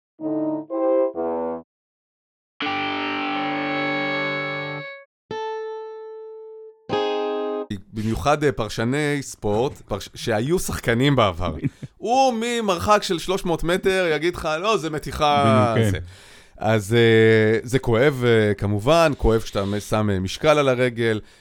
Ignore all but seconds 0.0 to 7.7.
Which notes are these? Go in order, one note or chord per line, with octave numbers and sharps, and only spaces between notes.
A2 D3 D#4
E4 G4 C5
E2
D3 G4
C#5
A4
C4 D#4 G#4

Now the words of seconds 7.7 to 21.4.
במיוחד פרשני ספורט, פרש... שהיו שחקנים בעבר. הוא ממרחק של 300 מטר יגיד לך, לא, זה מתיחה... כן. זה. אז uh, זה כואב uh, כמובן, כואב כשאתה שם uh, משקל על הרגל,